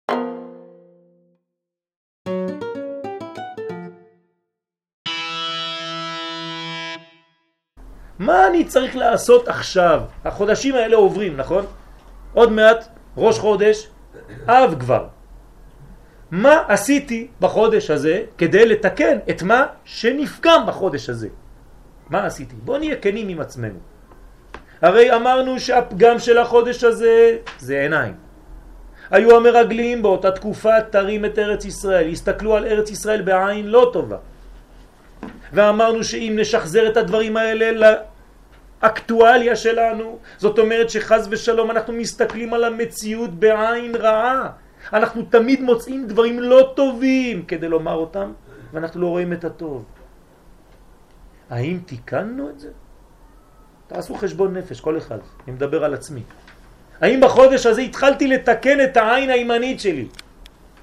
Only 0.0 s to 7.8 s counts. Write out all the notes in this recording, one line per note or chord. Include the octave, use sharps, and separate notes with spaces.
F3 B3 A#4
F#3
D4
A#4
C#4
G4
E4
F#5
A4
F3
E3 E4